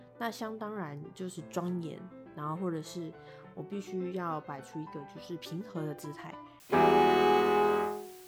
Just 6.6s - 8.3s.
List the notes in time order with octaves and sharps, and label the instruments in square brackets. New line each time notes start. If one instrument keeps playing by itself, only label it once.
[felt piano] E2 E3 G3 [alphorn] G#3 [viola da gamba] F#4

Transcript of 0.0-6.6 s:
那相当然就是庄严，然后或者是我必须要摆出一个就是平和的姿态，